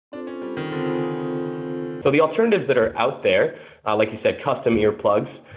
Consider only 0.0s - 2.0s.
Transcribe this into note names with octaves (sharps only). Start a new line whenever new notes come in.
C4 D4 F4 A4 C5
C#4
G3
D#3
D3 C4 F4 A4 C5
C#3